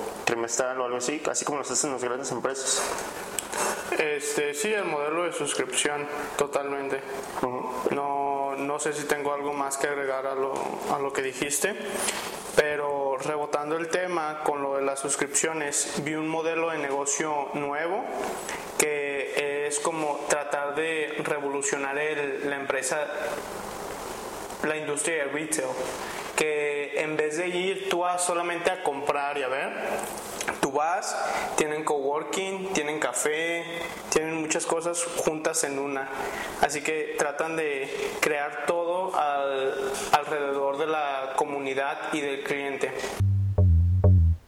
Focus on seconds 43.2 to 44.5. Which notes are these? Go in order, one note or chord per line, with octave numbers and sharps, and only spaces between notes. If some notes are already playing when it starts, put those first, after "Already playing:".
Already playing: G2
F#2
E2
F2
F#2
F#2
E2